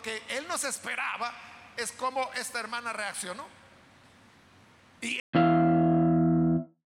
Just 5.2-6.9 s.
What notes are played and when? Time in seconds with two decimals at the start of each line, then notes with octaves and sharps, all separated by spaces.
5.35 E2 E4 F5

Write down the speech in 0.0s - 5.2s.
que él nos esperaba es cómo esta hermana reaccionó. Y